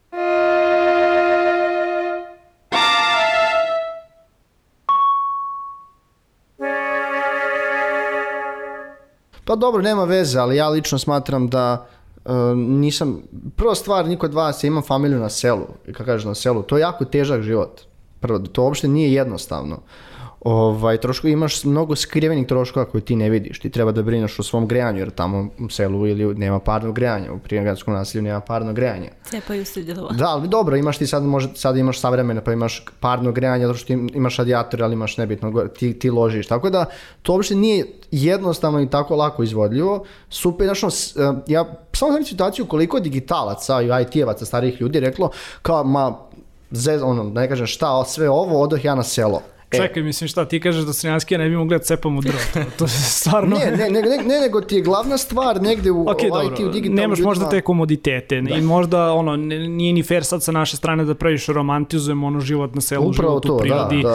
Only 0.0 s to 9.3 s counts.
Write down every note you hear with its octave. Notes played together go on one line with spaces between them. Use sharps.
F4 D#5
F5 A5 A#5 D6
E5
C#6
C#4 G#4 D5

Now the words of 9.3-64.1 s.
Pa dobro, nema veze, ali ja lično smatram da uh, nisam... Prva stvar, niko od vas, ja imam familiju na selu, kako kažeš na selu, to je jako težak život. Prvo, to uopšte nije jednostavno. Ovaj, troškovi, imaš mnogo skrivenih troškova koje ti ne vidiš. Ti treba da brineš o svom grejanju, jer tamo u selu ili nema parnog grejanja, u prijegradskom naselju nema parnog grejanja. Cepaju se drva. Da, ali dobro, imaš ti sad, može, sad imaš savremene, pa imaš parno grejanje, zato što im- imaš radijator, ali imaš nebitno, ti, ti ložiš. Tako da, to uopšte nije jednostavno i tako lako izvodljivo. Super, e, ja samo znam situaciju koliko digitalaca i IT-evaca, starijih ljudi reklo, kao, ma, zez, ono, da ne kažem šta, sve ovo, odoh ja na selo. E, Čekaj, mislim šta, ti kažeš da Srjanski ne bi mogli da cepamo drvo. To, to je stvarno... Ne, ne, ne, ne, ne, nego ti je glavna stvar negde u Ok, IT, u dobro, digitalnom nemaš možda te komoditete i možda ono, nije ni fair sad sa naše strane da previše romantizujemo ono život na selu, Upravo život to, u da, prirodi.